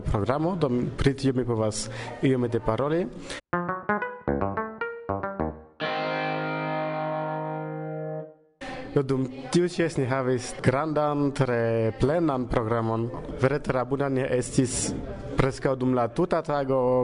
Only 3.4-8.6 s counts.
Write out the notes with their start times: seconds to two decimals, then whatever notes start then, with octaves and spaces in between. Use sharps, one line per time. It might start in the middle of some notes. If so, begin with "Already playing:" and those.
3.53 F3
3.69 F#3
3.89 G#3
4.02 B4
4.28 C#2
4.41 G2
4.57 A3
4.81 A#4
5.09 G2
5.23 G3
5.40 D#2
5.81 D#3 C4